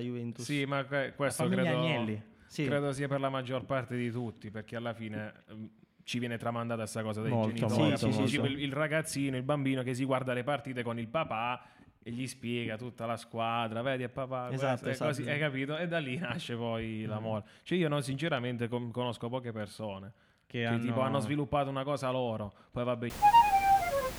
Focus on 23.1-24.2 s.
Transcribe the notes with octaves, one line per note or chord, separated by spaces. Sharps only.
G#5
A#5
G#5
G5
F5
C#5
C5